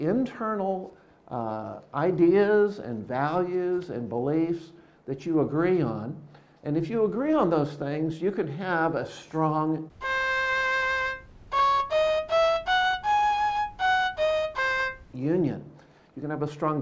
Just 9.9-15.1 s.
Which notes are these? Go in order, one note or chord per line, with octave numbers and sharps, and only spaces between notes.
C5
C#5
D#5
E5
F#5
G#5
F#5
D#5
C5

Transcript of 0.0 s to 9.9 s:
internal uh, ideas and values and beliefs that you agree on. And if you agree on those things, you can have a strong